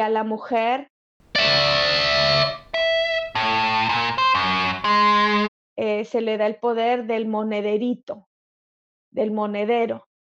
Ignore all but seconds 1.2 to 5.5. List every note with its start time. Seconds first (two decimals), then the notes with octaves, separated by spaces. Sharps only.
1.36 D5 E5
2.74 E5
3.35 A2
3.89 A#2
4.18 C5
4.35 F#2
4.85 G#3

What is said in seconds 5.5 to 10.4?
eh, se le da el poder del monederito, del monedero,